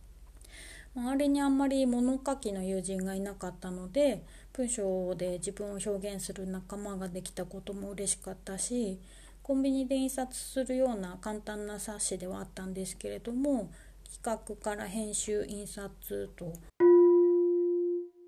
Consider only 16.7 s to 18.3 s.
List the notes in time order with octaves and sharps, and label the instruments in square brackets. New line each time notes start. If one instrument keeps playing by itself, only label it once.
[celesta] F4